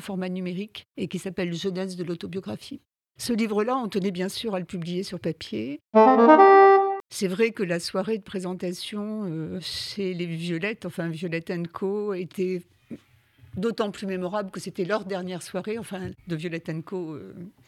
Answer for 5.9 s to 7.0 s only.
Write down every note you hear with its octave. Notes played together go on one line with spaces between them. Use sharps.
A3
C4
A#3
D#4
G4